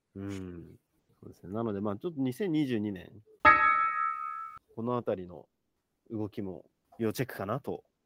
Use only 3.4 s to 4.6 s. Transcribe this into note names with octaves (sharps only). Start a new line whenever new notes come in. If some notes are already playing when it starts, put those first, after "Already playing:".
D#6 E6 G#6 A#6 C#7